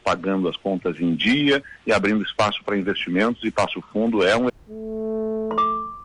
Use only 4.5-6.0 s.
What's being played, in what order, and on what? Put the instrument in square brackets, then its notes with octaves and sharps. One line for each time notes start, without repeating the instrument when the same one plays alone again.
[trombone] A3
[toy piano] C6
D6